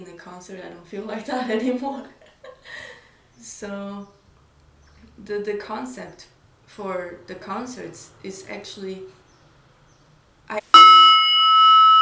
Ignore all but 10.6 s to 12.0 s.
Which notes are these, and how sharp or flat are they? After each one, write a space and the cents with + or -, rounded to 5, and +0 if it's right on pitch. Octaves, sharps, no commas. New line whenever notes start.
E6 -25